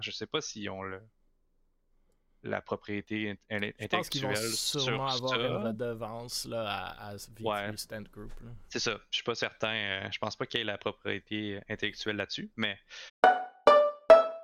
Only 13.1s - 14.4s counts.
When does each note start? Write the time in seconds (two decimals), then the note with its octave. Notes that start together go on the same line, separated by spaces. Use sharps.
13.24 F#5
13.67 D5
14.10 E5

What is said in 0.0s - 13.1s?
Je sais pas si on le la propriété intellectuelle. Je pense qu'ils vont sûrement avoir une redevance là, à, à Stand Group. C'est ça. Je suis pas certain. Euh, je pense pas qu'il y ait la propriété intellectuelle là-dessus, mais